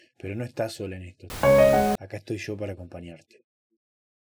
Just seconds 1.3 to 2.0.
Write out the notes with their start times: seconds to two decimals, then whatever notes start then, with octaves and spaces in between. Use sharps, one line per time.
1.43 C#2 C#5
1.58 D#5
1.73 G#3 F#5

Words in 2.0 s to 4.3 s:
Acá estoy yo para acompañarte.